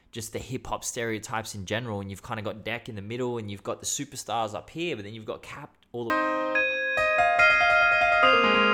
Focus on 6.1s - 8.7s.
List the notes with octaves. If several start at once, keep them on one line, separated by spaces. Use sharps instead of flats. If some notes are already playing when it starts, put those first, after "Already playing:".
Already playing: C4 D#4 C5
G#6 D#7
D#5
F5
D#5 F6 C7 D#7
D#5
F5
D#5
D#5
D#5
F5
D#5
C4 D#6 C7 F7
A#3
G#3
G#3